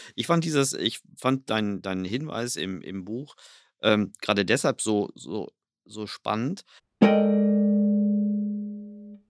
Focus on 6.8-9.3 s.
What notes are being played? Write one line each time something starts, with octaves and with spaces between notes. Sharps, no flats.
G#3 A4 A#4 D5 D#5 G5